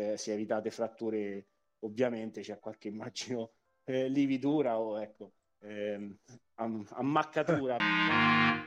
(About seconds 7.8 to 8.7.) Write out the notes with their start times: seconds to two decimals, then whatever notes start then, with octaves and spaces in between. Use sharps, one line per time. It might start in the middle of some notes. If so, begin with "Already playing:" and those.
Already playing: F3 G#3 D#4
8.07 G#2 D#3 A#3 F4